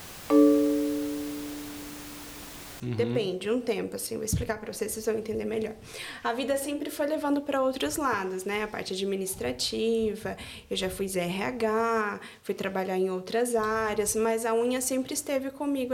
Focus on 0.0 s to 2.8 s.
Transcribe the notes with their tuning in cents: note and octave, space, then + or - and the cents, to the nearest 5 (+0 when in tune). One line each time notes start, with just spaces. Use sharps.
D4 +0 A4 +0 C#5 +0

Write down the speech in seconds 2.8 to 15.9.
Uhum. Depende, um tempo, assim, vou explicar para vocês, vocês vão entender melhor. A vida sempre foi levando para outros lados, né? A parte administrativa, eu já fui RH, fui trabalhar em outras áreas, mas a unha sempre esteve comigo